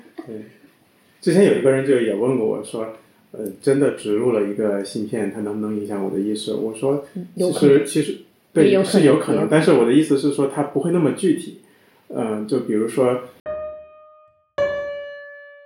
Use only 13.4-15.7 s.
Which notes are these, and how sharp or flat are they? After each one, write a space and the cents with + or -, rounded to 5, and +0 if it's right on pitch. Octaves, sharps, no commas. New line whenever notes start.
D#5 -25
D5 -40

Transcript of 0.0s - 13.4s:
对，之前有一个人就也问过我说，呃，真的植入了一个芯片，它能不能影响我的意识？我说，其实其实对有是有可能，但是我的意思是说，它不会那么具体。嗯、就比如说，